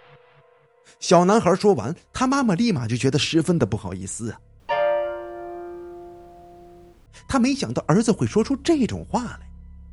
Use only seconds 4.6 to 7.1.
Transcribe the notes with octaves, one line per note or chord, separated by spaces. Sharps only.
F3 F4 D5 A#5